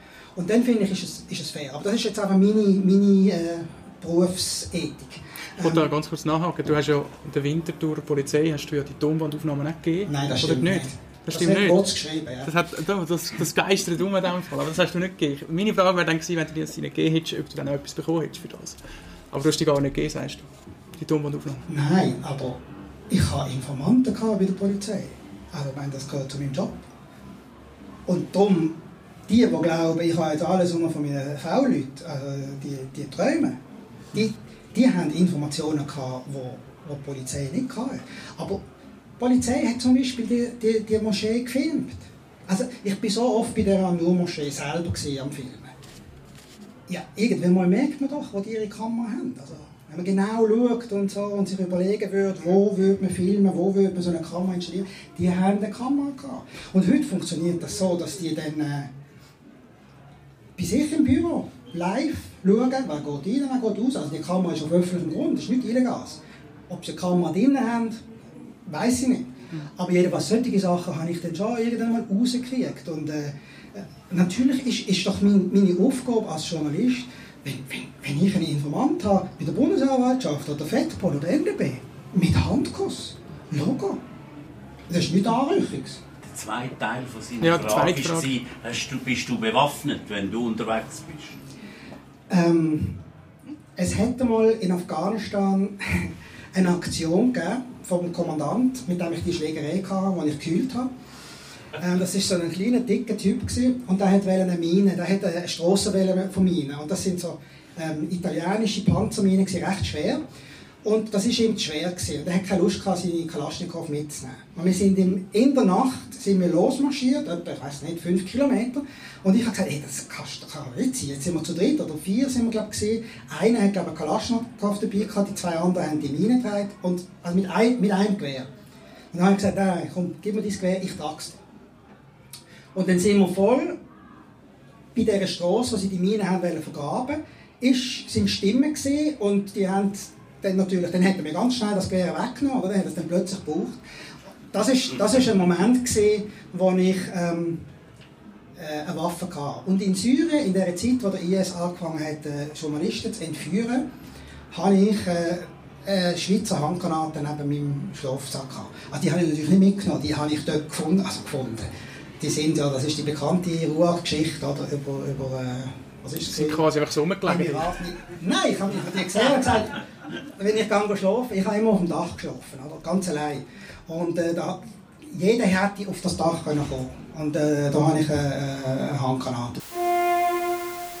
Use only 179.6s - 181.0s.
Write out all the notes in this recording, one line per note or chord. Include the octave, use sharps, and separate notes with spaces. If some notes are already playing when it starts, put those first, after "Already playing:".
F4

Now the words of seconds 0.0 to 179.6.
Und dann finde ich, ist es, ist es fair. Aber das ist jetzt einfach meine, meine äh, Berufsethik. Ich wollte da ganz kurz nachhaken. Du hast ja in der Wintertour Polizei hast du ja die Tonbandaufnahmen nicht gegeben. Nein, das Oder stimmt nicht. nicht. Das Das stimmt hat nicht. Geschrieben, ja. Das, hat, das, das geistert um in dem Fall, aber das hast du nicht gegeben. Meine Frage wäre dann gewesen, wenn du dir das nicht gegeben hättest, ob du dann auch etwas bekommen hättest für das. Aber du hast die gar nicht gegeben, sagst du. Die Tonbandaufnahmen. Nein, aber ich hatte Informanten bei der Polizei. Also ich meine, das gehört zu meinem Job. Und darum, die, die glauben, ich habe jetzt alles nur von meinen V-Leuten, also die, die träumen, die, die haben Informationen gehabt, die, die die Polizei nicht hatte. Aber die Polizei hat zum Beispiel die, die, die Moschee gefilmt. Also ich bin so oft bei der Amur-Moschee selber gewesen, am Filmen. ja, irgendwann mal merkt man doch, wo die ihre Kamera haben. Also, wenn man genau schaut und so und sich überlegen würde, wo würde man filmen, wo würde man so eine Kamera installieren, die haben eine Kamera gehabt. Und heute funktioniert das so, dass die dann äh, bei sich im Büro live schauen, wer geht rein, wer geht raus. Also die Kamera ist auf öffentlichem Grund, das ist nicht illegal. Ob sie eine Kamera drin haben, weiß ich nicht. Aber jedenfalls solche Sachen habe ich dann schon irgendwann mal rausgekriegt. Und äh, natürlich ist, ist doch mein, meine Aufgabe als Journalist, wenn, wenn, wenn ich einen Informant habe, bei der Bundesanwaltschaft oder FEDPOL oder NDB, mit Handkuss, Logo. Das ist nicht Anrüchungs. Der zweite Teil von seiner Ja, Frage. war, hast du, bist du bewaffnet, wenn du unterwegs bist? Ähm, es hätte mal in Afghanistan eine Aktion gegeben vom Kommandant, mit dem ich die Schlägerei hatte, die ich gekühlt habe. Ähm, das war so ein kleiner, dicker Typ gewesen, und der wollte eine Mine, der hatte eine Strassenwelle von Minen. Und das sind so ähm, italienische Panzerminen, recht schwer. Und das war ihm zu schwer. Gewesen. Er hatte keine Lust, gehabt, seine Kalaschnikow mitzunehmen. Und wir sind im, in der Nacht sind wir losmarschiert, etwa, ich weiß nicht, fünf Kilometer. Und ich habe gesagt, ey, das kannst du nicht sein. Jetzt sind wir zu dritt oder vier, sind wir, glaube ich, gewesen. Einer hat, glaube ich, Kalaschnikow dabei gehabt, die zwei anderen haben die Mine getragen. Und, also mit, ein, mit einem Gewehr. Und dann habe ich gesagt, nein, komm, gib mir dein Gewehr, ich trage es. Und dann sind wir voll bei dieser Straße, wo sie die Mine haben wollen vergraben, ist, sind Stimmen gesehen und die haben dann natürlich, dann hätten wir ganz schnell das Gewehr weggenommen, oder? Dann hat es dann plötzlich gebraucht. Das ist, das ist ein Moment gesehen, wo ich ähm, äh, eine Waffe hatte. Und in Syrien, in der Zeit, wo der IS angefangen hat, äh, Journalisten zu entführen, habe ich äh, eine Schweizer Handgranate neben meinem Schlafsack gehabt. Also die habe ich natürlich nicht mitgenommen, die habe ich dort gefunden, also gefunden. Die sind ja, das ist die bekannte Ruhr-Geschichte, oder, über, über äh, was ist Sie das? sind quasi einfach so rumgelegen. Nein, ich habe die gesehen und gesagt, wenn ich gehe schlafen, ich habe immer auf dem Dach geschlafen, oder? ganz allein. Und äh, da, jeder hätte auf das Dach können kommen Und äh, da habe ich eine, eine Handgranate